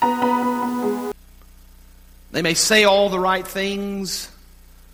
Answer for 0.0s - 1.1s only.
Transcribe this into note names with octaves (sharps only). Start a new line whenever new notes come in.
B3 A#5
B3 B5
B3
B3
G#3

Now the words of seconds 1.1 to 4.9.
They may say all the right things.